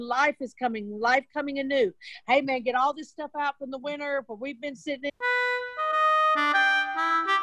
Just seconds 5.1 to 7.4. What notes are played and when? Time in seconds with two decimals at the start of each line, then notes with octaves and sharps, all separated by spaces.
5.22 B4
5.78 D#5
5.92 D#5
6.36 D4
6.54 G5
6.97 E4
7.27 G4